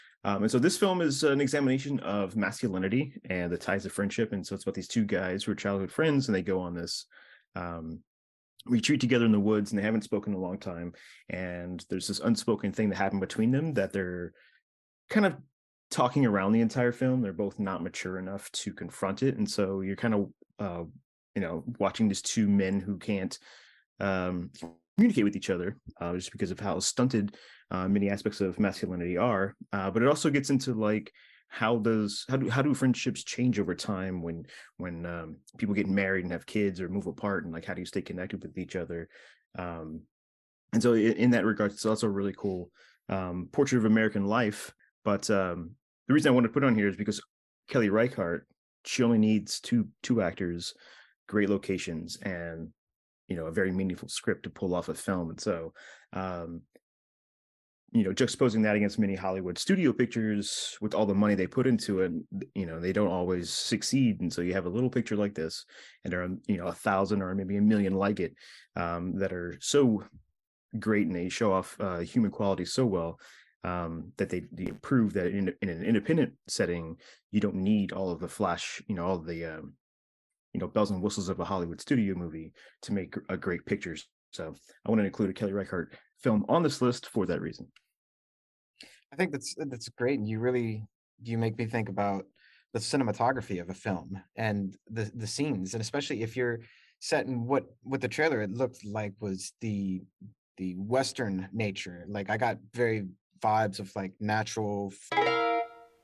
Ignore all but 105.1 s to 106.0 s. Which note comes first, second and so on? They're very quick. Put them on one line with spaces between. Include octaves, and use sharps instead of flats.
E4 G#4 A#4 F5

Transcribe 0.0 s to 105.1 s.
Um, and so this film is an examination of masculinity and the ties of friendship. And so it's about these two guys who are childhood friends, and they go on this um, retreat together in the woods, and they haven't spoken in a long time. And there's this unspoken thing that happened between them that they're kind of talking around the entire film. They're both not mature enough to confront it, and so you're kind of, uh, you know, watching these two men who can't um, communicate with each other uh, just because of how stunted uh, many aspects of masculinity are. Uh, but it also gets into like how does how do how do friendships change over time when when um, people get married and have kids or move apart and like how do you stay connected with each other? Um, and so in, in, that regard, it's also a really cool um, portrait of American life. But um, the reason I want to put on here is because Kelly Reichardt, she only needs two two actors, great locations, and you know a very meaningful script to pull off a film. And so um you know juxtaposing that against many hollywood studio pictures with all the money they put into it you know they don't always succeed. And so you have a little picture like this and there are you know a thousand or maybe a million like it um, that are so great and they show off uh, human quality so well um, that they, they, prove that in, in, an independent setting you don't need all of the flash you know all the um, you know bells and whistles of a Hollywood studio movie to make a great picture. So I want to include a Kelly Reichardt film on this list for that reason. I think that's that's great, and you really you make me think about the cinematography of a film and the the scenes, and especially if you're set in what what the trailer it looked like was the the western nature. Like I got very vibes of like natural